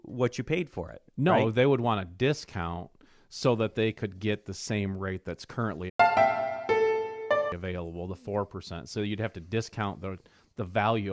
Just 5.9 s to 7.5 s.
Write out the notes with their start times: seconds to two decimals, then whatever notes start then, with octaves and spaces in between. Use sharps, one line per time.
5.99 F5 A5
6.17 E5 G5
6.69 A4
7.31 D5